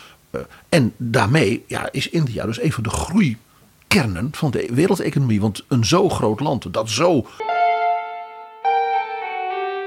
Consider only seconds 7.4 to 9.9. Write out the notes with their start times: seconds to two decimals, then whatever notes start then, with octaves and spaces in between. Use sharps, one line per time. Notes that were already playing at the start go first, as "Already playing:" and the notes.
Already playing: A4
7.49 F5
8.64 A#4 G5
8.93 A4
9.22 F#4
9.51 G4